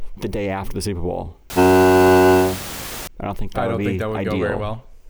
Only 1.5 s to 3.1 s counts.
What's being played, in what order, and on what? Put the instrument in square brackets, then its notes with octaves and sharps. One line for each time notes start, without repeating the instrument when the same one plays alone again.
[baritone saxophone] F#2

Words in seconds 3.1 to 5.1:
I don't think that I would don't be think that would ideal. go very well.